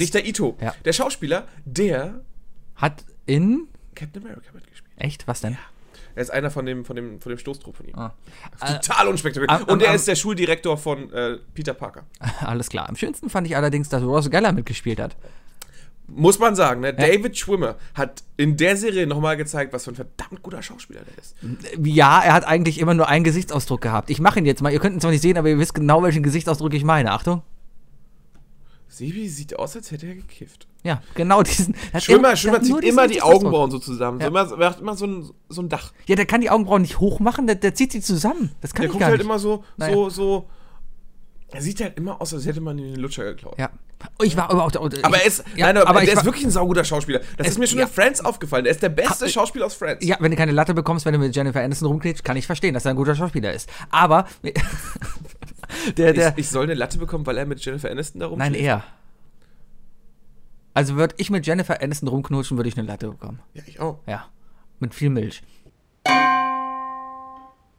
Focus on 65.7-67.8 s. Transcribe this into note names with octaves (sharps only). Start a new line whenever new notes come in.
C4 F#5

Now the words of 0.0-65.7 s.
Richter Ito. Ja. Der Schauspieler, der Hat in. Captain America mitgespielt. Echt? Was denn? Er ist einer von dem, von dem, von dem Stoßtrupp von ihm. Ah. Total unspektakulär. am- Und er am- ist der Schuldirektor von äh, Peter Parker. Alles klar. Am schönsten fand ich allerdings, dass Ross Geller mitgespielt hat. Muss man sagen, ne? David Schwimmer hat in der Serie nochmal gezeigt, was für ein verdammt guter Schauspieler der ist. Ja, er hat eigentlich immer nur einen Gesichtsausdruck gehabt. Ich mache ihn jetzt mal. Ihr könnt ihn zwar nicht sehen, aber ihr wisst genau, welchen Gesichtsausdruck ich meine. Achtung. Sebi sieht aus, als hätte er gekifft. Ja, genau diesen. er Schwimmer, immer- der Schwimmer zieht immer die. Augenbrauen so zusammen. Ja. So immer, er hat immer so ein, so ein Dach. Ja, der kann die Augenbrauen nicht hoch machen, der, der zieht sie zusammen. Das kann Der ich guckt gar halt nicht. immer so, Naja. so, so. Er sieht halt immer aus, als hätte man ihn in den Lutscher geklaut. Ja. Ich war aber auch. Aber ich, er ist, ja, nein, aber, aber der ist war- wirklich ein sauguter Schauspieler. Das Es- ist mir schon ja. in Friends aufgefallen. Er ist der beste Ha- Schauspieler aus Friends. Ja, wenn du keine Latte bekommst, wenn du mit Jennifer Aniston rumknetst, kann ich verstehen, dass er ein guter Schauspieler ist. Aber der, der, Ich, ich soll eine Latte bekommen, weil er mit Jennifer Aniston darum nein, er. Also würde ich mit Jennifer Aniston rumknutschen, würde ich eine Latte bekommen. Ja, ich auch. Ja, mit viel Milch.